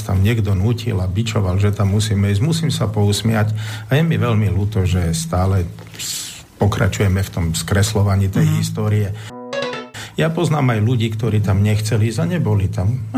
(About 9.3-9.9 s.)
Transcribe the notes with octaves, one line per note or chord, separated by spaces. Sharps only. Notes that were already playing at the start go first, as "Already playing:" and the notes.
Already playing: B2 B3
C#5
B4
A4